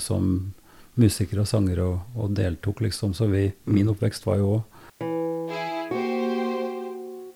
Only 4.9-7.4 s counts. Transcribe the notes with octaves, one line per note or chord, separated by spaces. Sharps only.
E3
E4 G#4
A#3 F#4 G4 C5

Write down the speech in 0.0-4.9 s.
som musikere og sangere og, og deltok, liksom. Så vi, min oppvekst var jo